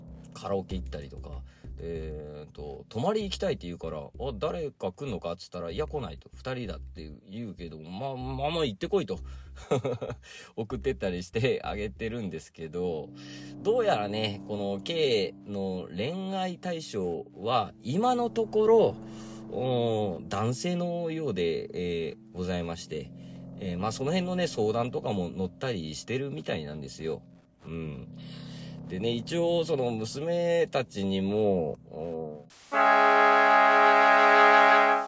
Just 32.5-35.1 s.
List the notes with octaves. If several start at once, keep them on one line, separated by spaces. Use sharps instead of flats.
G#3 C#4 G#4 E5 G5